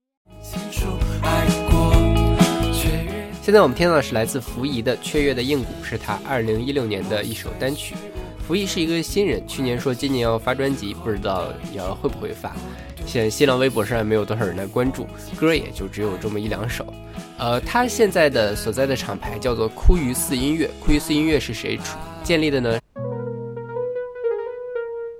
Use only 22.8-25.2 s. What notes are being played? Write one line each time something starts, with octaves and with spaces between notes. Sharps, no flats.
B2 G#3 B3 C#5
B4
A#4
B4
A#4
A#4
A#4
B4
B4
B4
A#4
G#4
A#4
B4
A#4